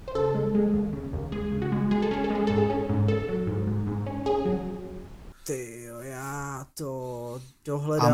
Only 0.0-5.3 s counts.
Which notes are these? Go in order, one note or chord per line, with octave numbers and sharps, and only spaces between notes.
C5
C#3 A4
G#3
G#3
D#2
C#3
D#2
G#3 G#4
C#3
F#4
G#3
G#3 G#4
A4
C#4 G#4
A4
G#3 G#4
G#2 A4
G#4
C#4
G#2
G#2 A4
F#3
G#2
G#2
G#2
C#4
C#4 G#4
F#3